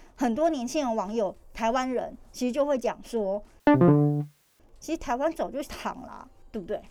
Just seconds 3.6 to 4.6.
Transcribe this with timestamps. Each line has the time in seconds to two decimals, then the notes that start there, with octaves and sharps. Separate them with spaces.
3.67 D4
3.74 C3
3.81 F3
3.88 D3